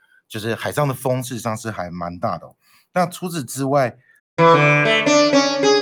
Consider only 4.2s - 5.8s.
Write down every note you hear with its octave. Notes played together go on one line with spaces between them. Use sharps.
E3
D3
A3
D4
C#4
G#4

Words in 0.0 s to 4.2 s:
就是海上的风，事实上是还蛮大的。那除此之外，